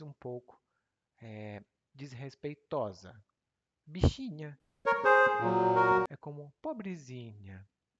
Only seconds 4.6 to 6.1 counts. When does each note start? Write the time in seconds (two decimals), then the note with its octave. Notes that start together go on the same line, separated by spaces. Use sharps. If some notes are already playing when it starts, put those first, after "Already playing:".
4.86 A#4 C#5
5.04 G#4 C5
5.40 A#2 F#3
5.76 F#4 A#4